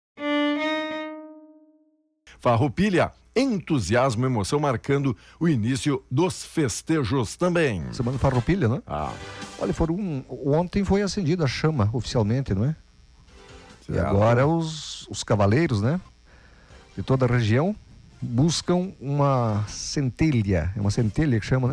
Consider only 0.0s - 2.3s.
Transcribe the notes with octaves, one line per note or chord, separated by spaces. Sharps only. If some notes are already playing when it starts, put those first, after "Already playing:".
D4
D#4